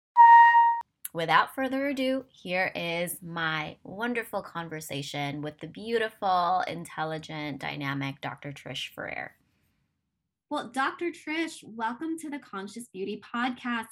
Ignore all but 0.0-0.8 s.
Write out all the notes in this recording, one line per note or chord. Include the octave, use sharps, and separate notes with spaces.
A#5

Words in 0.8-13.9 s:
without further ado, here is my wonderful conversation with the beautiful, intelligent, dynamic Dr. Trish Ferrer. Well, Dr. Trish, welcome to the Conscious Beauty Podcast.